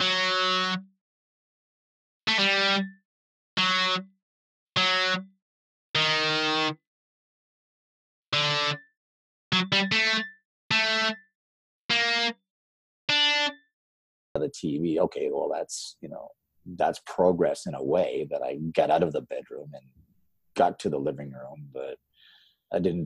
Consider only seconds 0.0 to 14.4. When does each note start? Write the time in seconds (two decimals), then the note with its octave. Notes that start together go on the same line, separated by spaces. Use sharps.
0.01 F#3
2.28 A3
2.39 G3
3.58 F#3
4.77 F#3
5.95 D#3
8.33 D3
9.53 F#3
9.72 G3
9.92 A3
10.71 A3
11.90 A#3
13.09 D4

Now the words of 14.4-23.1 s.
of the TV. Okay, well, that's you know that's progress in a way that I got out of the bedroom and got to the living room, but I didn't